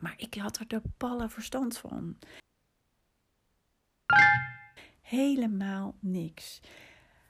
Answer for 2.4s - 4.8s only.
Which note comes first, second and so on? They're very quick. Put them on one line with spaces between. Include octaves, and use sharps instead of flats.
F6 G#5 G6 C7 A6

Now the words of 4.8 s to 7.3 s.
Helemaal niks.